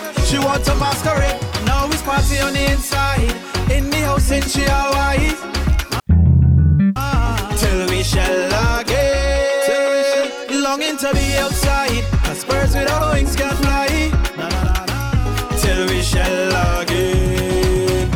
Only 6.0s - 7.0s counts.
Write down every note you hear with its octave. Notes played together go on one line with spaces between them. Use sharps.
E2 G3
C3
E2
D3
G3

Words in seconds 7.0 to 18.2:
Till we shall again. Longing to be outside. Cause birds without wings can't fly. Till we shall again.